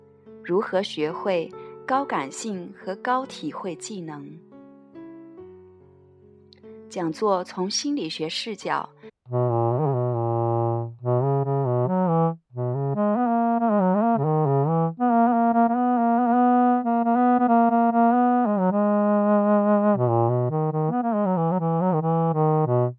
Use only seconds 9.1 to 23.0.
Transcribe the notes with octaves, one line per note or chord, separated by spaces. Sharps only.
B2
A#2
B2
D#3
C#3
B2
A#2
B2
C#3
C#3
B2
F#3
E3
B2
C#3
G#3
B3
A#3
A#3
G#3
F#3
G#3
A#3
C#3
D#3
C#3
E3
B3
A#3
B3
A#3
A#3
A#3
B3
A#3
B3
A#3
B3
A#3
A#3
B3
B3
A#3
A#3
A#3
B3
G#3
F#3
G#3
B2
A#2
B2
D#3
D#3
B3
A#3
G#3
F#3
E3
F#3
E3
F#3
D#3
E3
D#3
B2